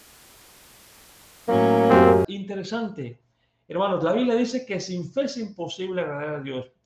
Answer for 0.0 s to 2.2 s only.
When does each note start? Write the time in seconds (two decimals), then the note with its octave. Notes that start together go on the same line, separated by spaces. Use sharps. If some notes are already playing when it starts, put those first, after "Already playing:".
1.48 A2 F#3 A#3 C#4
1.90 F#2 C4 G4